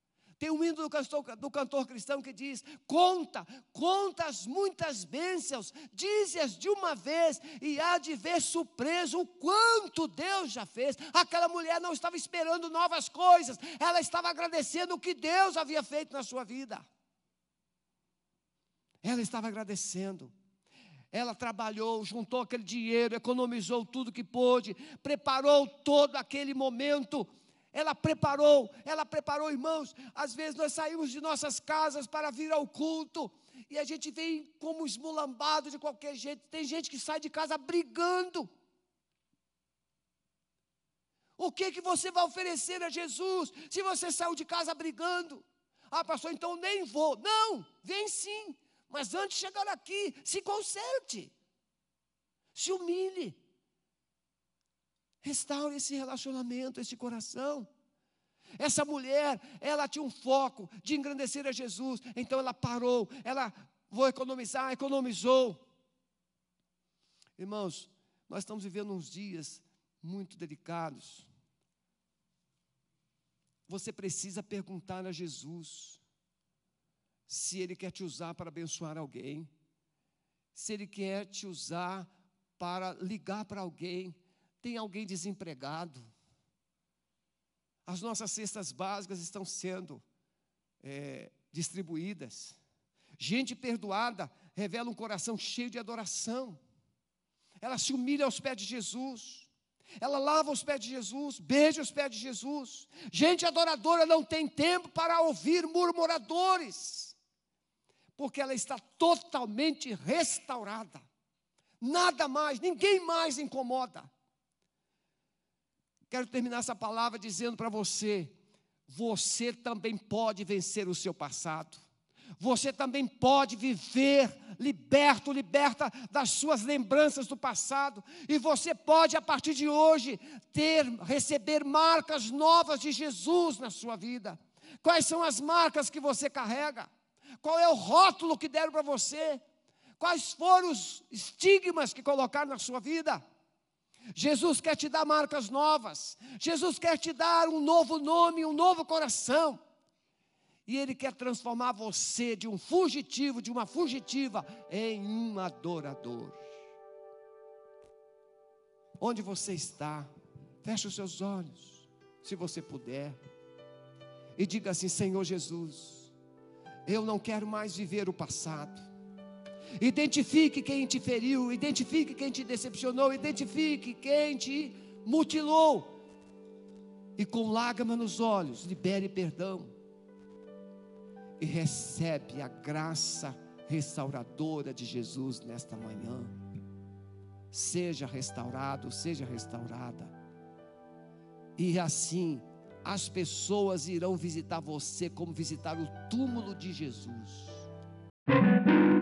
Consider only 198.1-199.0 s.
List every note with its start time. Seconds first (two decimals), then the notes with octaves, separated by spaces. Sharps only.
198.28 D2 C3 C#4 B4 C5 C6
198.41 F#3 G#3 B3
198.65 G3 B3 D4 D#4 F4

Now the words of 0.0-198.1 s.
Tem um hino do cantor, do cantor cristão que diz: Conta, conta as muitas bênçãos, dize-as de uma vez, e há de ver surpreso o quanto Deus já fez. Aquela mulher não estava esperando novas coisas, ela estava agradecendo o que Deus havia feito na sua vida. Ela estava agradecendo. Ela trabalhou, juntou aquele dinheiro, economizou tudo que pôde, preparou todo aquele momento ela preparou, ela preparou, irmãos. Às vezes nós saímos de nossas casas para vir ao culto e a gente vem como esmulambado de qualquer jeito. Tem gente que sai de casa brigando. O que que você vai oferecer a Jesus se você saiu de casa brigando? Ah, pastor, então nem vou. Não, vem sim. Mas antes de chegar aqui, se conserte. Se humilhe. Restaure esse relacionamento, esse coração. Essa mulher, ela tinha um foco de engrandecer a Jesus, então ela parou, ela vou economizar, economizou. Irmãos, nós estamos vivendo uns dias muito delicados. Você precisa perguntar a Jesus se Ele quer te usar para abençoar alguém, se Ele quer te usar para ligar para alguém, tem alguém desempregado. As nossas cestas básicas estão sendo é, distribuídas. Gente perdoada revela um coração cheio de adoração. Ela se humilha aos pés de Jesus. Ela lava os pés de Jesus, beija os pés de Jesus. Gente adoradora não tem tempo para ouvir murmuradores, porque ela está totalmente restaurada. Nada mais, ninguém mais incomoda. Quero terminar essa palavra dizendo para você: você também pode vencer o seu passado. Você também pode viver liberto, liberta das suas lembranças do passado, e você pode a partir de hoje ter receber marcas novas de Jesus na sua vida. Quais são as marcas que você carrega? Qual é o rótulo que deram para você? Quais foram os estigmas que colocaram na sua vida? Jesus quer te dar marcas novas. Jesus quer te dar um novo nome, um novo coração. E Ele quer transformar você de um fugitivo, de uma fugitiva, em um adorador. Onde você está, feche os seus olhos, se você puder, e diga assim: Senhor Jesus, eu não quero mais viver o passado. Identifique quem te feriu, identifique quem te decepcionou, identifique quem te mutilou. E com lágrima nos olhos, libere perdão. E recebe a graça restauradora de Jesus nesta manhã. Seja restaurado, seja restaurada. E assim, as pessoas irão visitar você como visitar o túmulo de Jesus